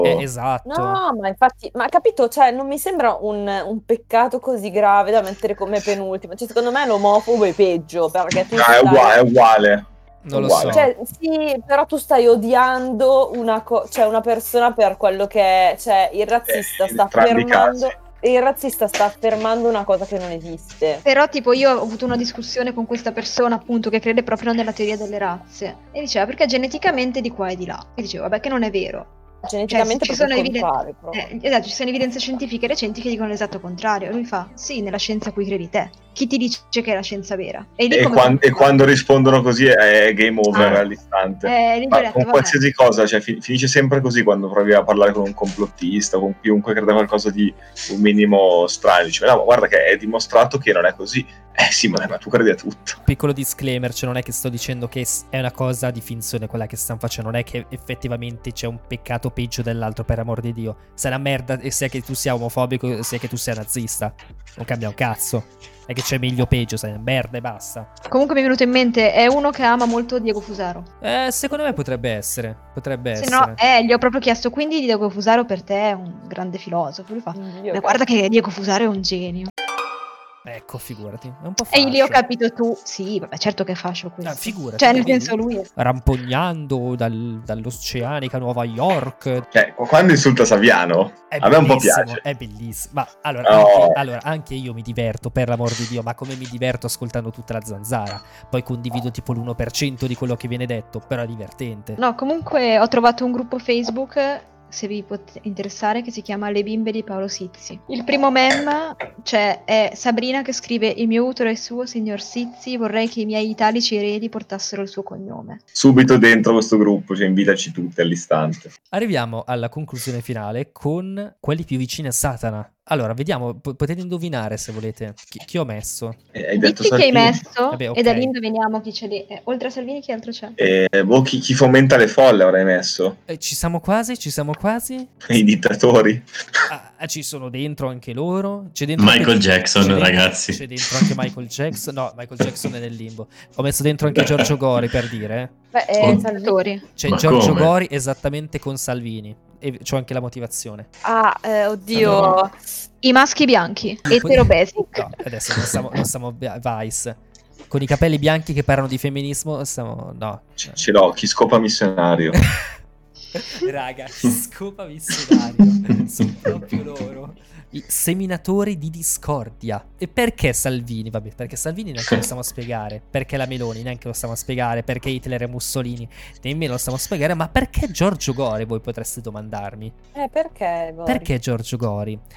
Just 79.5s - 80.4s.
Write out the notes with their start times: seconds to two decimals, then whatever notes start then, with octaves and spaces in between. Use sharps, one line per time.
79.58 G5
79.68 D6
79.78 D#6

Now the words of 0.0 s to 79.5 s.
eh, esatto. No, ma infatti, ma capito, cioè, non mi sembra un, un peccato così grave da mettere come penultimo. Cioè, secondo me l'omofobo è peggio, perché tu No, è uguale, è uguale. Non lo so. Cioè, sì, però tu stai odiando una, co- cioè, una persona per quello che è. Cioè, il razzista Eh, sta affermando. Il razzista sta affermando una cosa che non esiste. Però, tipo, io ho avuto una discussione con questa persona, appunto, che crede proprio nella teoria delle razze. E diceva, perché geneticamente di qua e di là. E dicevo, vabbè, che non è vero. Geneticamente ci è proprio sono eviden-. Eh, esatto, ci sono evidenze scientifiche recenti che dicono l'esatto contrario. E lui fa, sì, nella scienza a cui credi te. Chi ti dice che è la scienza vera? E lì E, come quan- e quando rispondono così è game over Ah. all'istante. Eh, Ma con vabbè. qualsiasi cosa, cioè, fi- finisce sempre così quando provi a parlare con un complottista, con chiunque creda qualcosa di un minimo strano. Dice, no, ma guarda che è dimostrato che non è così. Eh sì, ma, ma tu credi a tutto. Piccolo disclaimer, cioè non è che sto dicendo che è una cosa di finzione quella che stanno facendo, non è che effettivamente c'è un peccato peggio dell'altro per amor di Dio. Se è una merda e sia che tu sia omofobico sia che tu sia nazista, non cambia un cazzo. È che c'è meglio o peggio, una merda e basta. Comunque mi è venuto in mente, è uno che ama molto Diego Fusaro. Eh, secondo me potrebbe essere, potrebbe Se essere. no, eh, gli ho proprio chiesto, quindi Diego Fusaro per te è un grande filosofo. Lui fa, Dio, "Ma guarda che Diego Fusaro è un genio.